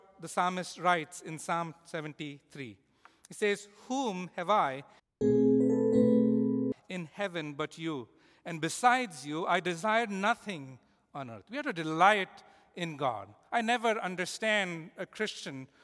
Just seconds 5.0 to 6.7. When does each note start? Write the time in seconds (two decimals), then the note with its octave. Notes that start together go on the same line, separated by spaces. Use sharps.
5.21 B2 A3 C4 G#4
5.60 B4
5.70 A4
5.93 B2 A3 C4 B4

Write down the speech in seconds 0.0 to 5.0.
the psalmist writes in Psalm 73 He says, Whom have I